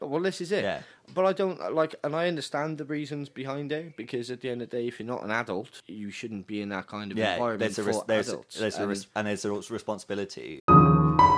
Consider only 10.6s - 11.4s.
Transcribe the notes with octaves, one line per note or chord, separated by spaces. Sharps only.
D#2 C#3 F3 D#6
B5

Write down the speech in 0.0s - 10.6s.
Oh, Well, this is it. Yeah. But I don't like, and I understand the reasons behind it because at the end of the day, if you're not an adult, you shouldn't be in that kind of Yeah, environment there's a for there's adults. there's a and, res- and there's a responsibility.